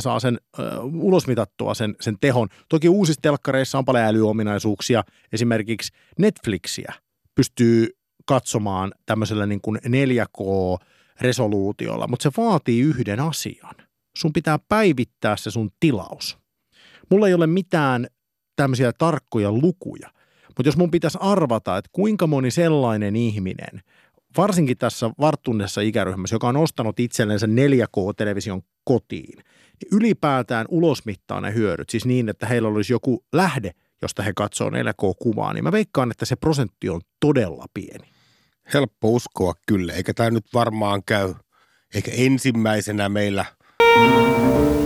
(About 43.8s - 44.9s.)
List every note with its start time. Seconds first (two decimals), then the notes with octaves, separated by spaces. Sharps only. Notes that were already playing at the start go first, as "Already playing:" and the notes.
Already playing: A#4
43.96 A#2
44.05 C3
44.15 A#2
44.25 C3
44.35 A#2
44.43 C2 C3
44.55 D2 D3